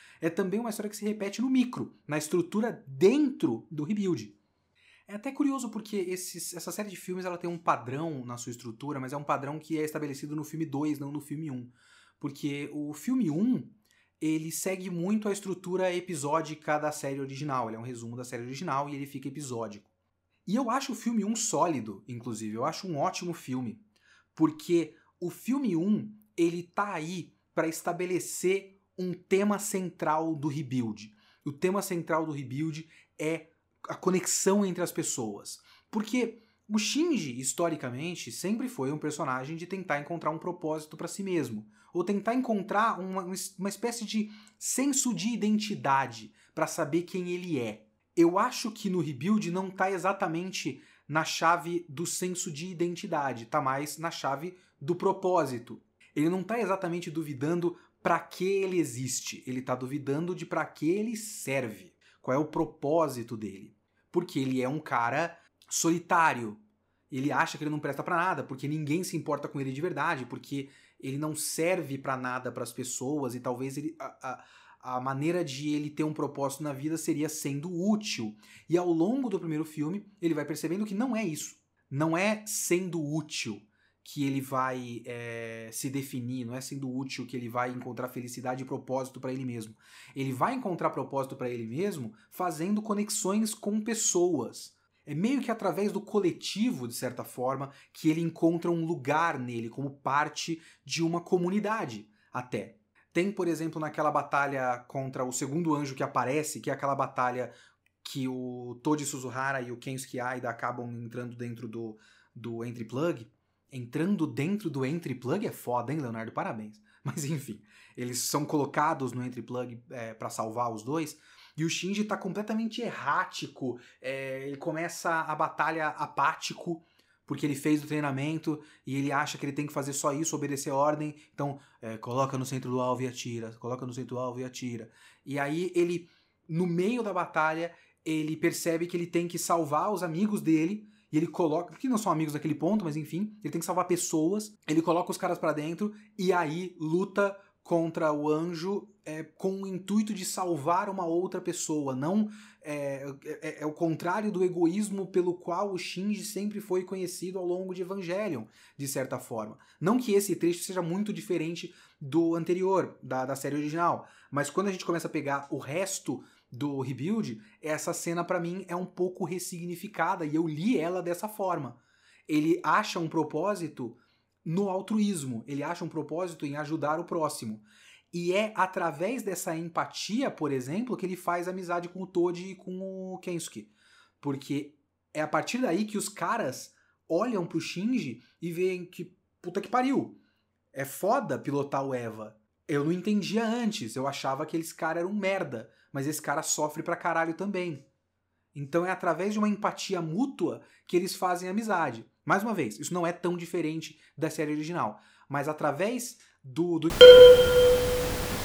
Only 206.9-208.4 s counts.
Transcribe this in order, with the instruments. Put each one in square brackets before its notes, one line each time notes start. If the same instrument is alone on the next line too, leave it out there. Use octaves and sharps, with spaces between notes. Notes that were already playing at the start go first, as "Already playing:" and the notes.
[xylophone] B4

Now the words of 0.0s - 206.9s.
é também uma história que se repete no micro, na estrutura dentro do rebuild. É até curioso porque esses, essa série de filmes ela tem um padrão na sua estrutura, mas é um padrão que é estabelecido no filme 2, não no filme 1. Um. Porque o filme 1, um, ele segue muito a estrutura episódica da série original. Ele é um resumo da série original e ele fica episódico. E eu acho o filme 1 um sólido, inclusive. Eu acho um ótimo filme. Porque o filme 1, ele tá aí para estabelecer um tema central do rebuild. O tema central do rebuild é a conexão entre as pessoas. Porque o Shinji, historicamente, sempre foi um personagem de tentar encontrar um propósito para si mesmo, ou tentar encontrar uma, uma espécie de senso de identidade para saber quem ele é. Eu acho que no Rebuild não está exatamente na chave do senso de identidade, está mais na chave do propósito. Ele não está exatamente duvidando para que ele existe, ele está duvidando de para que ele serve. Qual é o propósito dele? Porque ele é um cara solitário. Ele acha que ele não presta para nada, porque ninguém se importa com ele de verdade, porque ele não serve para nada para as pessoas e talvez ele, a, a, a maneira de ele ter um propósito na vida seria sendo útil. E ao longo do primeiro filme, ele vai percebendo que não é isso. Não é sendo útil que ele vai é, se definir, não é sendo útil que ele vai encontrar felicidade e propósito para ele mesmo. Ele vai encontrar propósito para ele mesmo fazendo conexões com pessoas. É meio que através do coletivo, de certa forma, que ele encontra um lugar nele, como parte de uma comunidade, até. Tem, por exemplo, naquela batalha contra o segundo anjo que aparece, que é aquela batalha que o Toji Suzuhara e o Kensuke Aida acabam entrando dentro do, do Entry Plug entrando dentro do entry plug é foda, hein, Leonardo? Parabéns. Mas enfim, eles são colocados no entry plug é, para salvar os dois. E o Shinji tá completamente errático. É, ele começa a batalha apático, porque ele fez o treinamento e ele acha que ele tem que fazer só isso, obedecer ordem. Então, é, coloca no centro do alvo e atira, coloca no centro do alvo e atira. E aí ele, no meio da batalha, ele percebe que ele tem que salvar os amigos dele e ele coloca, que não são amigos naquele ponto, mas enfim, ele tem que salvar pessoas, ele coloca os caras para dentro e aí luta contra o anjo é, com o intuito de salvar uma outra pessoa, não é, é, é, o contrário do egoísmo pelo qual o Shinji sempre foi conhecido ao longo de Evangelion, de certa forma. Não que esse trecho seja muito diferente do anterior, da, da série original, mas quando a gente começa a pegar o resto do Rebuild, essa cena para mim é um pouco ressignificada e eu li ela dessa forma. Ele acha um propósito no altruísmo, ele acha um propósito em ajudar o próximo. E é através dessa empatia, por exemplo, que ele faz amizade com o Toad e com o Kensuke. Porque é a partir daí que os caras olham pro Shinji e veem que puta que pariu. É foda pilotar o Eva. Eu não entendia antes, eu achava que esse cara era um merda, mas esse cara sofre pra caralho também. Então é através de uma empatia mútua que eles fazem amizade. Mais uma vez, isso não é tão diferente da série original, mas através do, do